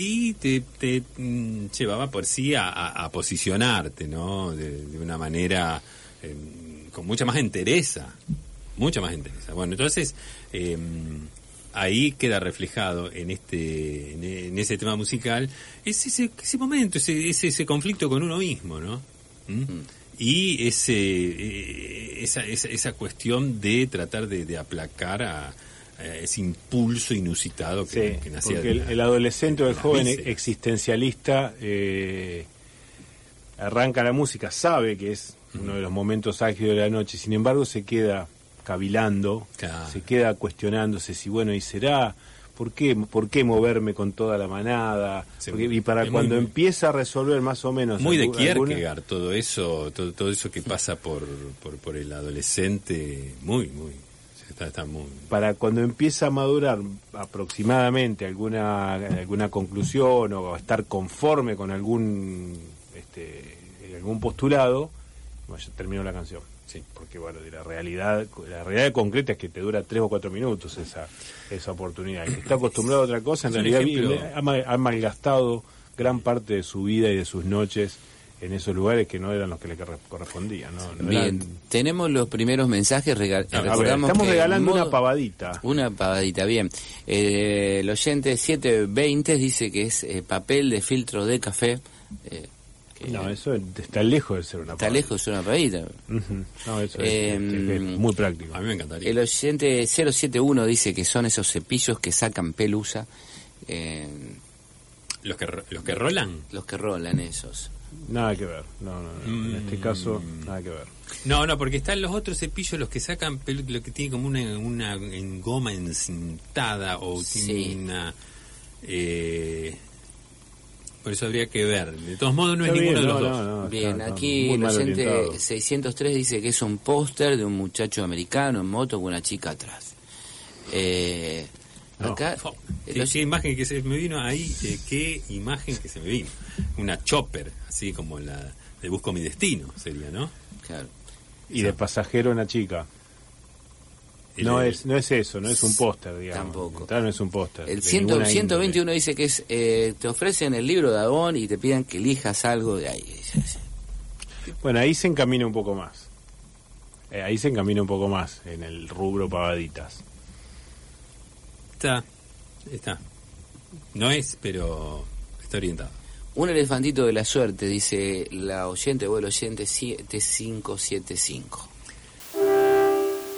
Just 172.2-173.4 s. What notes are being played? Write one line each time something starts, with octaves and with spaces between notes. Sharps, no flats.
D4 E4 G4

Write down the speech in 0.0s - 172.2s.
Y te, te, mm, llevaba por sí a, a- a posicionarte, ¿no? De, de una manera eh, con mucha más entereza. Mucha más entereza. Bueno, entonces, eh, ahí queda reflejado en este en, en ese tema musical ese, ese, ese momento, ese, ese, ese conflicto con uno mismo, ¿no? ¿Mm? Y ese, eh, esa, esa, esa cuestión de tratar de, de aplacar a ese impulso inusitado que, Sí, que nacía porque el, la- el adolescente o el joven existencialista eh, arranca la música, sabe que es uno de los momentos álgidos de la noche, sin embargo se queda cavilando, Claro. se queda cuestionándose si bueno, y será, ¿por qué, por qué moverme con toda la manada? Porque- y para cuando muy- empieza a resolver más o menos... Muy de algu- alguna- Kierkegaard, todo eso, todo, todo eso que pasa por, por, por el adolescente, muy, muy, está, está muy... para cuando empieza a madurar aproximadamente alguna alguna conclusión o estar conforme con algún este, algún postulado bueno, ya terminó la canción. Sí. porque bueno de la realidad la realidad concreta es que te dura tres o cuatro minutos esa esa oportunidad. El que está acostumbrado a otra cosa en realidad ejemplo- ha malgastado gran parte de su vida y de sus noches en esos lugares que no eran los que le corre- correspondían. ¿no? No Bien, eran- tenemos los primeros mensajes. rega- ver, estamos que regalando modo- una pavadita. Una pavadita, bien. Eh, el oyente 720 dice que es eh, papel de filtro de café. eh, No, eso está lejos de ser una está pavadita. lejos de una pavadita. Ujú. No, eso es, Eh, este, es muy práctico. A mí me encantaría. El oyente 071 dice que son esos cepillos que sacan pelusa. eh, Los que, los que rolan. los que rolan esos. Nada que ver. No, no, no. En este caso, nada que ver. No, no, porque están los otros cepillos, los que sacan pelu- lo que tiene como una, una en goma encintada o tiene Sí. una... eh, por eso habría que ver. De todos modos, no es ninguno de los no, dos. no, no, Bien, aquí el oyente orientado. 603 dice que es un póster de un muchacho americano en moto con una chica atrás. Eh, No. acá, ¿Qué, qué imagen que se me vino ahí? eh, ¿Qué imagen que se me vino? Una chopper, así como la de Busco mi destino, sería, ¿no? claro. Y de pasajero una chica. El- No es, no es eso, no es un póster, digamos. Tampoco. Tal no es un póster. El de 100 ninguna 121 dice que es, eh, te ofrecen el libro de Avon y te piden que elijas algo de ahí. índole. Bueno, ahí se encamina un poco más. Eh, ahí se encamina un poco más en el rubro pavaditas. Está, está. No es, pero está orientado. Un elefantito de la suerte, dice la oyente o el oyente 7575.